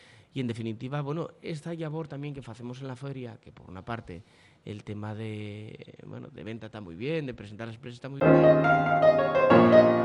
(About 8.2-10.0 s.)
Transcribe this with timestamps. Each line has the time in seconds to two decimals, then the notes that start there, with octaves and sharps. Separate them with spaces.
8.21 D#2 D#3 G#3 C#4 F4 C5
8.44 D#5
8.64 F5
8.86 F5
9.02 D#5
9.19 C#5
9.35 C5
9.50 A#1 A#2 F3 C#5
9.72 D#5